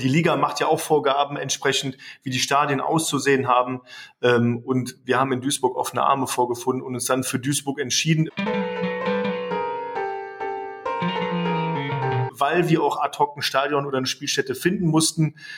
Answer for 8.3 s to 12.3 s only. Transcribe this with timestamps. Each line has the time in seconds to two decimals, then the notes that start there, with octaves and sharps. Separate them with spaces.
8.39 G3
8.46 G#3 A4 B4
8.54 G3
8.61 F#3
8.76 A4 B4
8.83 F#3
9.01 C5
9.05 G3 A4 B4
9.24 G3
9.29 F#3
9.51 G#4 A#4
9.95 G4 A4
10.40 G4 A4
10.86 A#4 C5
11.02 F3
11.08 F#3
11.15 A4 B4
11.21 F#3
11.31 F3
11.45 G#4 A#4
11.53 E3
11.75 C#3 A4
11.89 C#3 A#4
11.98 C3 G4 A4
12.12 B2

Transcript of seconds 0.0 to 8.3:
Die Liga macht ja auch Vorgaben entsprechend, wie die Stadien auszusehen haben. Ähm, und wir haben in Duisburg offene Arme vorgefunden und uns dann für Duisburg entschieden,